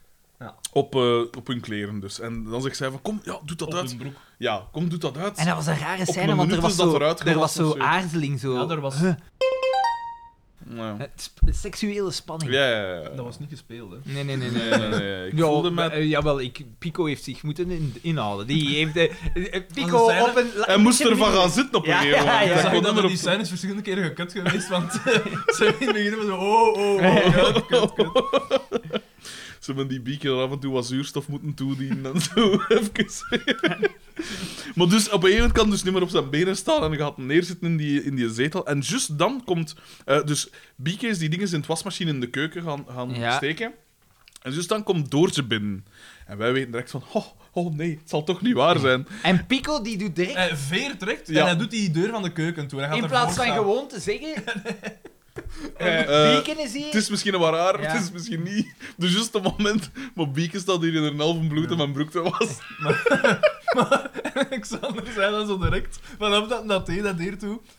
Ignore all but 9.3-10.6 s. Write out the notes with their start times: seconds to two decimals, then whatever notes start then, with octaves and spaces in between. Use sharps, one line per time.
9.41 C5
9.52 C5
9.63 C5
9.73 G5
9.84 A#5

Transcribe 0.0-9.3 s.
Ja. Op, eh, op hun kleren dus. En dan zegt zij van, kom, ja, doe dat Op uit. broek. Ja, kom, doe dat uit. En dat was een rare scène, een want er was zo, er was zo aarzeling, zo. Ja, er was- Huh.